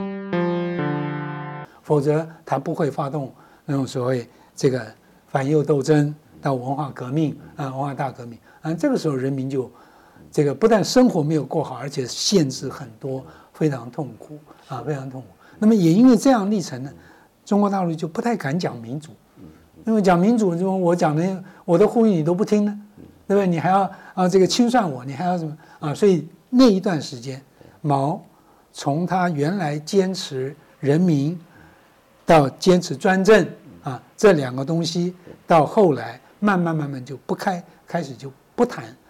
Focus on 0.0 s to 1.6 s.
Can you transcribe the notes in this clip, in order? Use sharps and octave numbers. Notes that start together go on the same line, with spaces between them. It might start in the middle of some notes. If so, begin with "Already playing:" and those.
Already playing: G3
F3
D3